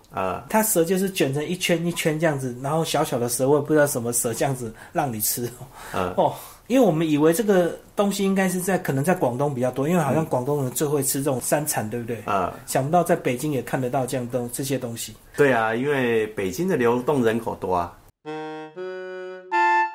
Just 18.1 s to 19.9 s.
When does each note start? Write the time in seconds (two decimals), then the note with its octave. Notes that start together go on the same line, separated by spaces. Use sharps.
18.26 D#3
18.76 F#3
19.53 F4 A5